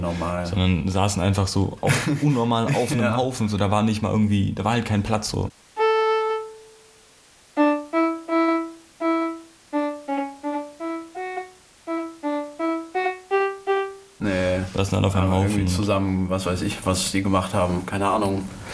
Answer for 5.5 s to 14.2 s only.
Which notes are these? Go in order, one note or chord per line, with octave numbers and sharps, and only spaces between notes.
A4
D4
E4
E4
E4
D4
C#4
D4
E4
F#4
E4
D4
E4
F#4
G4
G4